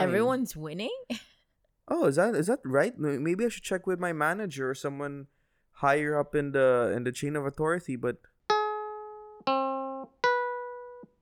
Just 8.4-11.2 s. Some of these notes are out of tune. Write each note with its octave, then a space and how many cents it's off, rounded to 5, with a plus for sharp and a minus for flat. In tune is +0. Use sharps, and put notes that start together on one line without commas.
G#4 +35
C4 +35
B4 -15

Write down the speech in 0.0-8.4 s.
everyone's winning. Oh, is that is that right? Maybe I should check with my manager or someone higher up in the in the chain of authority, but